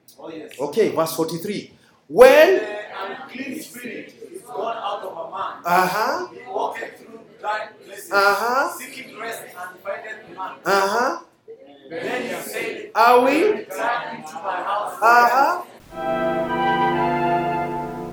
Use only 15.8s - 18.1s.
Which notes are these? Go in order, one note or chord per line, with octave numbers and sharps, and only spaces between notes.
D3 F3 B3 E4 E5 G5
G5 B5
F5 A5